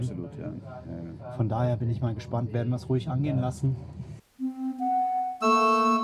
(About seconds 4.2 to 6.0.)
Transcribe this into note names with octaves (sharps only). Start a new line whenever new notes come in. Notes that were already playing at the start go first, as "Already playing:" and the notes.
C4
F#5
A3 A#3 E6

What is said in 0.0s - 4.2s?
Absolut, ja. Von daher bin ich mal gespannt, werden wir es ruhig angehen lassen.